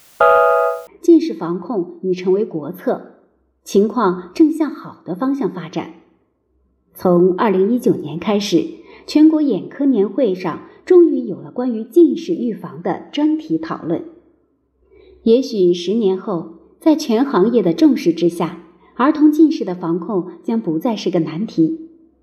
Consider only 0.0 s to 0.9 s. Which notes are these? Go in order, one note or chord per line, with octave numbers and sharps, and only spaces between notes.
B4 C#5 E5 G#5 D#6 F6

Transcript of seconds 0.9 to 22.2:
近视防控已成为国策，情况正向好的方向发展。从二零一九年开始，全国眼科年会上终于有了关于近视预防的专题讨论。也许十年后，在全行业的重视之下，儿童近视的防控将不再是个难题。